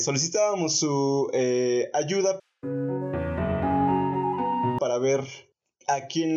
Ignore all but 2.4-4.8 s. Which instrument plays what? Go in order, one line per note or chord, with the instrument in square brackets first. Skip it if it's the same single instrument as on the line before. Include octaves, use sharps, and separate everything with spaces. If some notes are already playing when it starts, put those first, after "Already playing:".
[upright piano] C#3 [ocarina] B4
[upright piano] F#3
[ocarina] C#5
[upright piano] E2
[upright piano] F#1 [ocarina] E5
[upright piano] C#3 [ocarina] G#5
[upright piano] F#3 [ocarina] A#5
[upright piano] F#3 [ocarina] A#5
[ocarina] G#5
B5
[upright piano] B3 [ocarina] A#5
[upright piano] B2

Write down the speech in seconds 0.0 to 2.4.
solicitábamos su ayuda